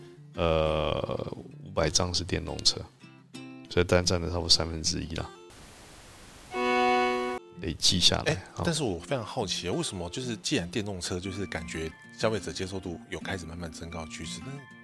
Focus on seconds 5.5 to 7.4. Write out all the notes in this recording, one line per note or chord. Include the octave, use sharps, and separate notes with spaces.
B3 F#4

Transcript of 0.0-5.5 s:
呃五百张是电动车，所以单占了差不多三分之一啦，